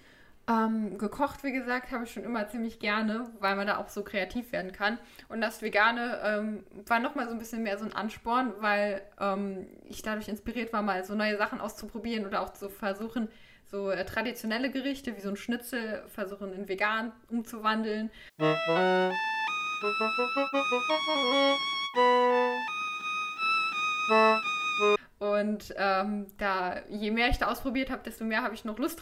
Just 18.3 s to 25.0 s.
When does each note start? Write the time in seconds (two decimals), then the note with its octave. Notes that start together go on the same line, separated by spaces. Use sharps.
18.41 D#3 E5
18.68 E3
18.76 F#3 F#5
19.12 A5
19.48 D#6
19.83 G#3 E6
20.00 A3
20.18 B3
20.37 C#4
20.54 C#4 D#6
20.71 B3
20.90 D#4 C#6
21.08 D#4
21.15 C#4
21.23 B3
21.31 C#4
21.96 B3 B5
22.33 A5
22.68 D#6
23.03 D#6
23.39 E6
23.74 D#6
24.09 A3 E6
24.45 D#6
24.80 G#3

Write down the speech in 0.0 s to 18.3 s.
Ähm, gekocht, wie gesagt, habe ich schon immer ziemlich gerne, weil man da auch so kreativ werden kann. Und das Vegane ähm, war nochmal so ein bisschen mehr so ein Ansporn, weil ähm, ich dadurch inspiriert war, mal so neue Sachen auszuprobieren oder auch zu versuchen, so äh, traditionelle Gerichte wie so ein Schnitzel versuchen in vegan umzuwandeln